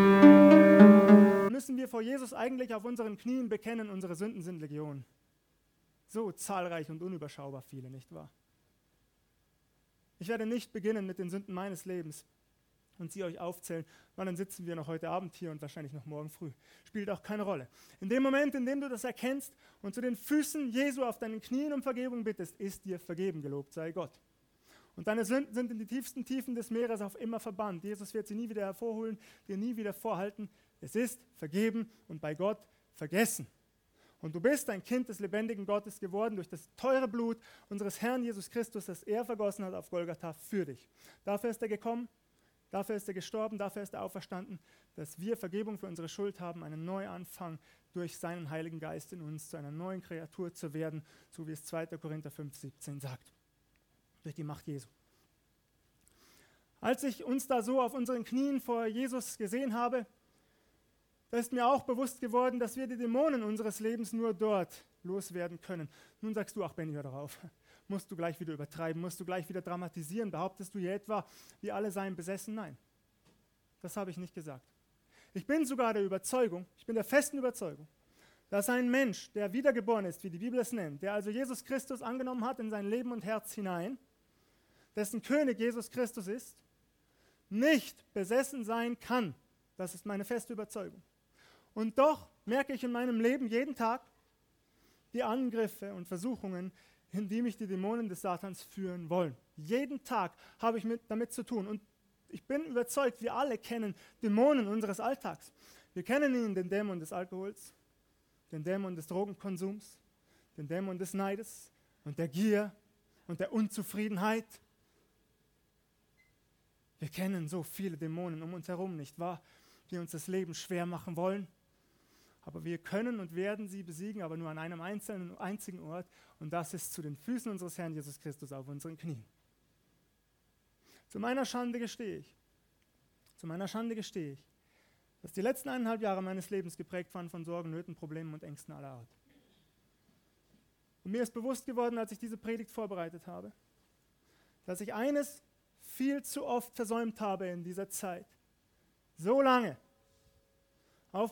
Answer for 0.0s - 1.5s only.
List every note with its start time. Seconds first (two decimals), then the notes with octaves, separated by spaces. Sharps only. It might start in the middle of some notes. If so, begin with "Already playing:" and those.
Already playing: G3
0.22 D4
0.51 D#4
0.80 G#3
1.08 G#3